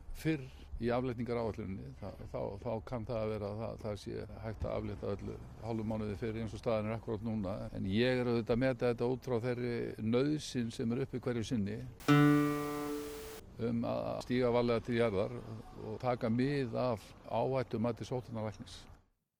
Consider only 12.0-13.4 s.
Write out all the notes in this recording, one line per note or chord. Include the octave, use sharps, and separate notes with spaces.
D3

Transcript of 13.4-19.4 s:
um að stíga valega til jarðar og taka mið af áhættum að til sótunaræknis.